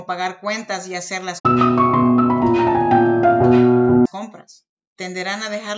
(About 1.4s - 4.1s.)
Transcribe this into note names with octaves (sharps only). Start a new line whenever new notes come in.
B2 E6
D#6
C#6
B2 C6
E6
B5
A#2 A#5
A#5
A5
G#5
A#2 G5
F5
B2
B2